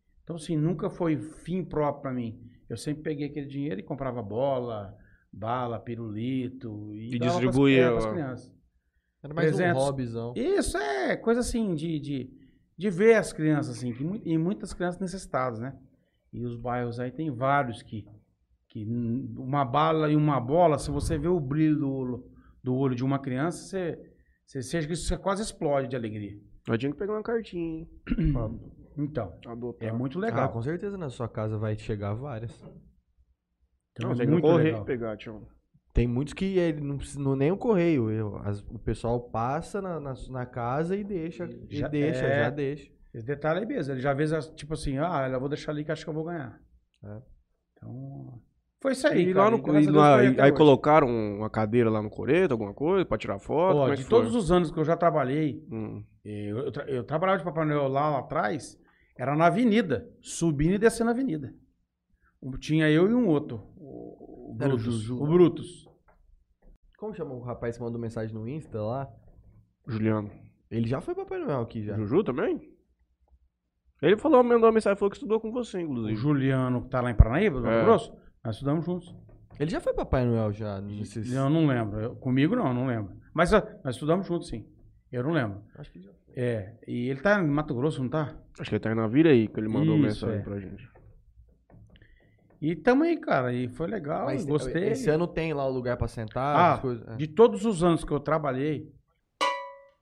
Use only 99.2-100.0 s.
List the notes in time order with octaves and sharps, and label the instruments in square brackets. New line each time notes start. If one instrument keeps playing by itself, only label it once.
[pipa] C#5 D5 B5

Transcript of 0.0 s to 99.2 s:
Então, assim, nunca foi fim próprio para mim. Eu sempre peguei aquele dinheiro e comprava bola, bala, pirulito e, E distribuía pras lá. crianças. Era mais 300. um hobbyzão. Isso é coisa assim de, de, de ver as crianças, assim, que, e muitas crianças necessitadas, né? E os bairros aí tem vários que, que uma bala e uma bola, se você vê o brilho do, olho- do olho de uma criança, você, você, você, você quase explode de alegria. Nós tinha que pegar uma cartinha, hein? Então, adotar. é muito Ah, legal. com certeza na sua casa vai chegar várias. Então, Não, é tem que muito correr legal. pegar, tio. Tem muitos que ele não precisa não, nem o correio. eu- as- o pessoal passa na, na, na casa e deixa. E Já- deixa, é. já deixa. Esse detalhe é mesmo. Ele já vê, tipo assim, ah, eu vou deixar ali que acho que eu vou ganhar. É. Então, foi isso aí, E cara. lá no, E graças e a Deus lá- foi até aí hoje. colocaram uma cadeira lá no coreto, alguma coisa, pra tirar foto? Ó, Como é de que todos foi? os anos que eu já trabalhei, Hum. Eu, eu, tra- eu trabalhava de Papai Noel lá, lá atrás, era na avenida, subindo e descendo a avenida. Um- Tinha eu e um outro, o, o o Brutus. Juju, o né? Brutus. Como chama o rapaz que mandou mensagem no Insta lá? Juliano. Ele já foi Papai Noel aqui já. Juju também? Ele falou, mandou uma mensagem, falou que estudou com você, O inclusive. Juliano, que tá lá em Paranaíba, no Mato É. Grosso, nós estudamos juntos. Ele já foi Papai Noel já nesses. Eu não lembro. Eu- comigo não, não lembro. Mas ah, nós estudamos juntos, sim. Eu não lembro. Acho que já. É, e ele tá em Mato Grosso, não tá? Acho que ele tá na vira aí, que ele mandou Isso, mensagem é. pra gente. E tamo aí, cara, e foi legal, Mas gostei. Esse ano tem lá o lugar pra sentar, Ah, as coisas. é. De todos os anos que eu trabalhei,